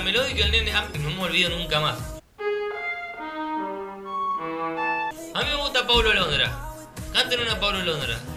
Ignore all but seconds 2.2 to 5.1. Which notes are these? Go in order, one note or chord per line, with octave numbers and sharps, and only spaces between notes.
G#4
F5
D#4
G3
C#6
E3
A5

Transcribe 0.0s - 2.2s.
melódico y el nene, ah, no me olvido nunca más.